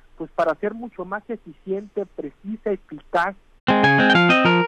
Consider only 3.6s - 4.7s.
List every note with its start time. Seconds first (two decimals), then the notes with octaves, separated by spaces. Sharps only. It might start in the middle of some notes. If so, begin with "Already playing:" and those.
3.68 G#3 C4
3.83 C#3 G#5
3.98 G#3 C4
4.10 G5
4.14 F3 F5
4.29 C4 D#5
4.45 F3 A#4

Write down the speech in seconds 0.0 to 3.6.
pues para hacer mucho más eficiente, precisa, eficaz